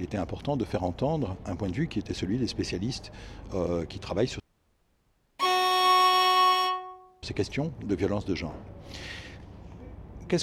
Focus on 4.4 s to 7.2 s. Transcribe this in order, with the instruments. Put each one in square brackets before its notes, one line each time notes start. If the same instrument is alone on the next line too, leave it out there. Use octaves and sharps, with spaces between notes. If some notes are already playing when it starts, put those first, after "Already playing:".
[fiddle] F#4 C#6